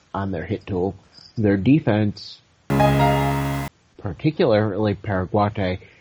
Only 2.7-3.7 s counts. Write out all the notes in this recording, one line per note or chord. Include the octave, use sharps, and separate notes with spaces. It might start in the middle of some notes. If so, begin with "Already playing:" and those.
Already playing: C#2 C#3 G#3
D#5 G#5
F5 A#5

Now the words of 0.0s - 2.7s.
on their hit tool. Their defense,